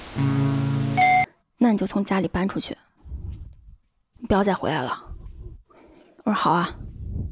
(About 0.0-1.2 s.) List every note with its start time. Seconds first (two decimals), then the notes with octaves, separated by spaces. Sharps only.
0.16 A2 C#3
0.97 F#5 C7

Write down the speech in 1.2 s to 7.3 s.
那你就从家里搬出去，不要再回来了。我说好啊，